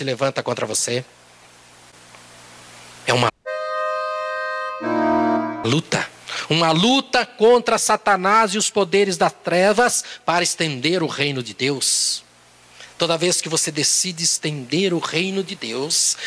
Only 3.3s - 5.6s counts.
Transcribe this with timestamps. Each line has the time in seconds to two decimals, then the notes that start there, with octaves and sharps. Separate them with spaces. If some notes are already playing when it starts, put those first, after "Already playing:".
3.47 C5 D#5
4.82 A#2 A#3 D#4 E4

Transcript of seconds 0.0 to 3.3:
levanta contra você. É uma